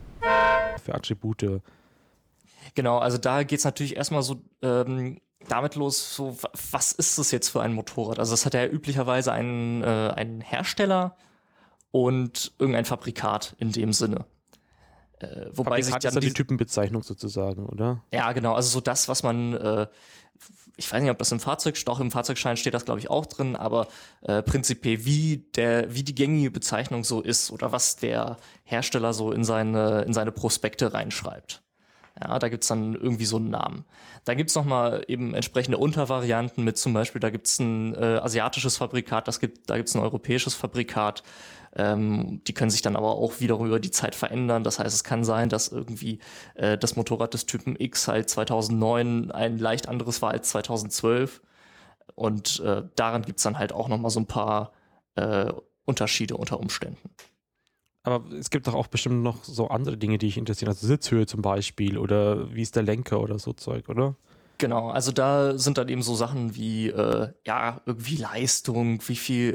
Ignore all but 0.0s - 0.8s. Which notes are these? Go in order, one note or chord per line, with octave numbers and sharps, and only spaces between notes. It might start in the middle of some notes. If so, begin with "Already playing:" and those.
A3 A#4 C5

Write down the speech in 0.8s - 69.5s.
für Attribute? Genau, also da geht's natürlich erstmal so ähm, damit los, so wa- was ist das jetzt für ein Motorrad? Also das hat ja üblicherweise einen, äh, einen Hersteller und irgendein Fabrikat in dem Sinne. Äh, wobei sich dann ist ja die die, Typenbezeichnung sozusagen, oder? ja genau, also so das, was man, äh, ich weiß nicht, ob das im Fahrzeug, doch im Fahrzeugschein steht das glaube ich auch drin, aber äh, prinzipiell wie der, wie die gängige Bezeichnung so ist oder was der Hersteller so in seine in seine Prospekte reinschreibt. Ja, da gibt's dann irgendwie so einen Namen. Da gibt's noch mal eben entsprechende Untervarianten mit zum Beispiel, da gibt's ein äh, asiatisches Fabrikat, das gibt, da gibt's ein europäisches Fabrikat. Ähm, die können sich dann aber auch wieder über die Zeit verändern. Das heißt, es kann sein, dass irgendwie äh, das Motorrad des Typen X halt 2009 ein leicht anderes war als 2012. Und äh, daran gibt's dann halt auch noch mal so ein paar äh, Unterschiede unter Umständen. Aber es gibt doch auch bestimmt noch so andere Dinge, die ich interessieren. Also Sitzhöhe zum Beispiel oder wie ist der Lenker oder so Zeug, oder? Genau, also da sind dann eben so Sachen wie, äh, ja, irgendwie Leistung, wie viel